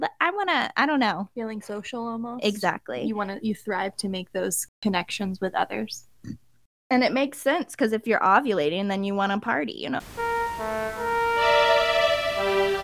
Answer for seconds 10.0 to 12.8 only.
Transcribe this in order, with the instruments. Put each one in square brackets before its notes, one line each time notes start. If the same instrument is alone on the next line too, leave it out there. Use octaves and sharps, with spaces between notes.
[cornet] A#4
A3
A#4
[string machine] D5 E5
[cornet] G3 [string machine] G4